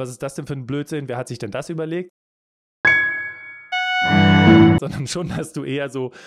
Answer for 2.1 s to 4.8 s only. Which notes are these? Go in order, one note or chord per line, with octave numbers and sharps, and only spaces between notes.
G#6 C#7
F#5
G2 D3 E3
A2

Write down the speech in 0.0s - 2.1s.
was ist das denn für ein Blödsinn? Wer hat sich denn das überlegt?